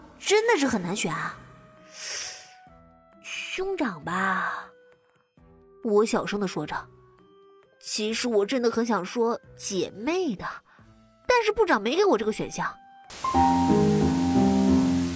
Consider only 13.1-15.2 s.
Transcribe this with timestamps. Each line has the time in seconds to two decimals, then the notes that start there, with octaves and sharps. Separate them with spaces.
13.24 C6
13.34 F2 G5 A#5
13.68 D#3 G#3
14.01 F2
14.35 C3 G3
14.68 F2